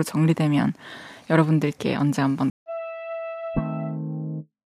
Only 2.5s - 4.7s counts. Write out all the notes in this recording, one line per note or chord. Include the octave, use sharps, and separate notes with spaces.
E5
D#3 A3 C4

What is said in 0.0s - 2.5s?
정리되면 여러분들께 언제 한번